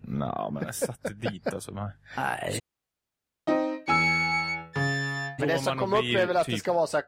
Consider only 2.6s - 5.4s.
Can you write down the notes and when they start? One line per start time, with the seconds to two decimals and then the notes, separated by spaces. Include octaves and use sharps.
3.47 C4 D#4 D#5
3.88 E2 G#5 E6 C#7
4.76 C#3 A6